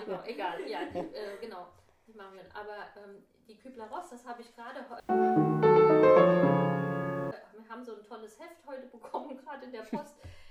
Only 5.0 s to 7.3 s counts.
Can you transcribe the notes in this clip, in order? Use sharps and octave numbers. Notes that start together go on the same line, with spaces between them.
A3 F#4
D#3
F#3 A4
A4
D#4
C5
F3 C#5
C#3